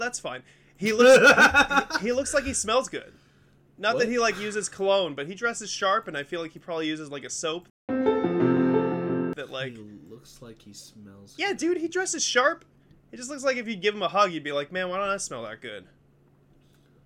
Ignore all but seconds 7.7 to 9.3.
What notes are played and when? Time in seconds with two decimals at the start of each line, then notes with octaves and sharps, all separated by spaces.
7.89 C4
8.06 A4
8.24 F3
8.40 C3
8.57 C4
8.74 A4
8.91 F3
9.09 C3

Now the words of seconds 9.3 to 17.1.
that like. he looks like he smells. Yeah, dude, he dresses sharp. It just looks like if you give him a hug, you'd be like, man, why don't I smell that good?